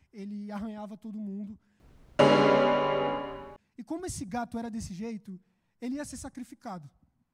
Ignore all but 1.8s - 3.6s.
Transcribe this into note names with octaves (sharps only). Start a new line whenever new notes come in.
D3 G3 G#3 B3 C#4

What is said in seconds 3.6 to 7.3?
E como esse gato era desse jeito, ele ia ser sacrificado.